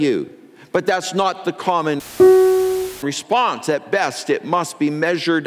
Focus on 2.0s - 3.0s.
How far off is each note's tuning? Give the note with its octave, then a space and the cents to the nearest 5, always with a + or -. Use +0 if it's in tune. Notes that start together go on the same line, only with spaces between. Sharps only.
F#4 +20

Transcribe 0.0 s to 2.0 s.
you. But that's not the common